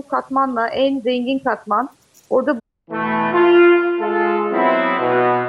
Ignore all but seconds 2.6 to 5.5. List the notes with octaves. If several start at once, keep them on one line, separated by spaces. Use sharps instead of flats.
B2 E3 A3
F4
G#3 F4 A4
F#3 B3 C4 E4
B2